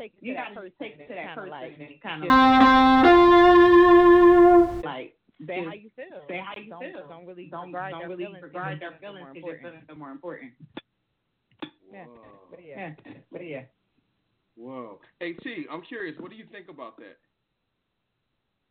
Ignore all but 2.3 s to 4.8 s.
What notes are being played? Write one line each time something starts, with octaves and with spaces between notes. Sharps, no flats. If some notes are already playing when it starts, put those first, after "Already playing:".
Already playing: C4
C4
F4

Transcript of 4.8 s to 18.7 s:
like say how you feel. say how you don't, feel. Don't really don't regard don't their really regard their feelings feelings because your feelings are more important. Yeah. Whoa. But yeah. Yeah, but yeah. Whoa. Hey T, I'm curious, what do you think about that?